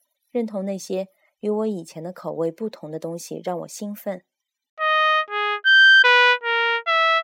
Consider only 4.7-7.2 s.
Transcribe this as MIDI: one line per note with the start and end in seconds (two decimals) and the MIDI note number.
4.80 5.21 75
5.30 5.55 68
5.66 6.02 91
6.04 6.33 71
6.44 6.78 70
6.88 7.19 76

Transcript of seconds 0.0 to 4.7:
认同那些与我以前的口味不同的东西让我兴奋。